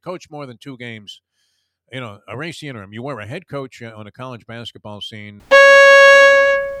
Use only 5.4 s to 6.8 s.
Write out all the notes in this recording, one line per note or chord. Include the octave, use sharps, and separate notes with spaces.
C#5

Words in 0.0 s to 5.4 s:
coach more than two games, you know, erase the interim. You were a head coach uh, on the college basketball scene.